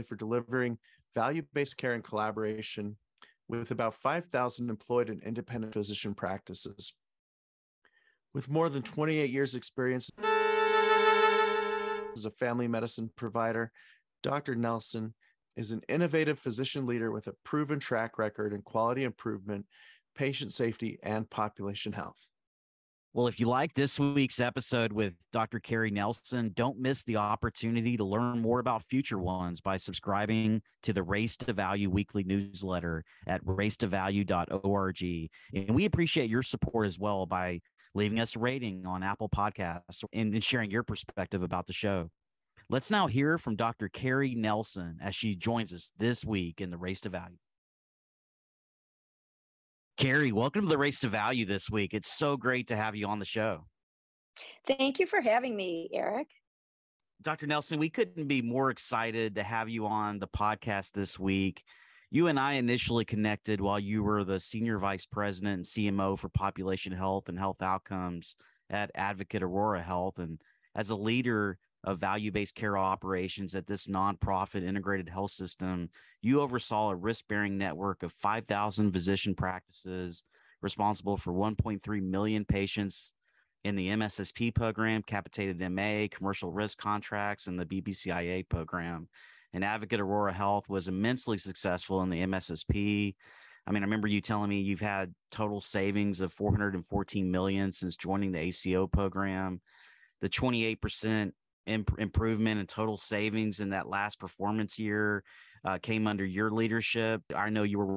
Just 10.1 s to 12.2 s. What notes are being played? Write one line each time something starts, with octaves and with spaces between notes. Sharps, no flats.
G#3 A4